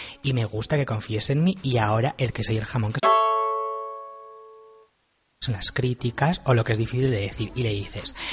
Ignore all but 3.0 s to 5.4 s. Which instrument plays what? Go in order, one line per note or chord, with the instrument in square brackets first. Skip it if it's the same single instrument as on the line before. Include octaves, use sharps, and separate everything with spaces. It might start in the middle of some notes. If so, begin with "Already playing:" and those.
[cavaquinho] A4 C#5 E5